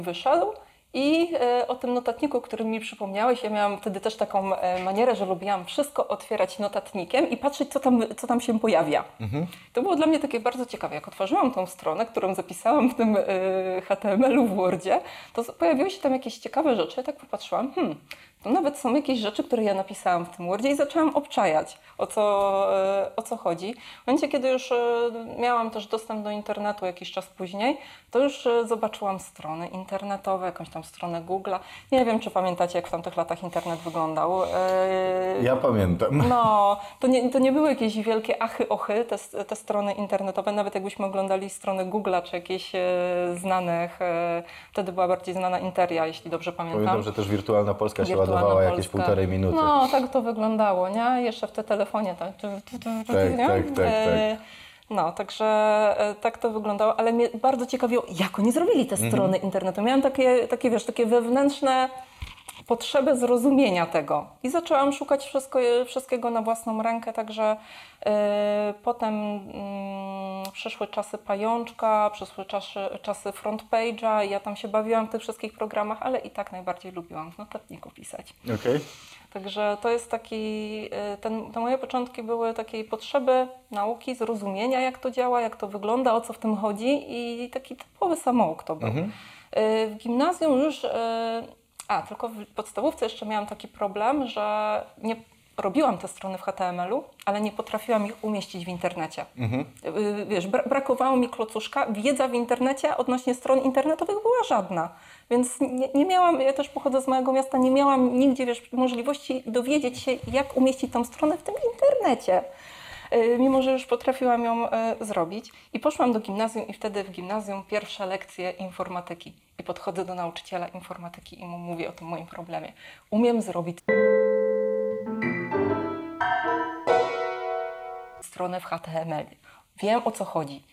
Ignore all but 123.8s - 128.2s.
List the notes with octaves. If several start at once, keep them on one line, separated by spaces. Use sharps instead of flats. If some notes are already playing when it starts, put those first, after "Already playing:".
G#3 A4 C5 B6
A3
B2 F3 B6 D7
G1 G#2 D4 G4 A5
E4
F5 F#5 A#5 E6 G6 A6
E4 A#4 B5
F#4 A#4 B4 E5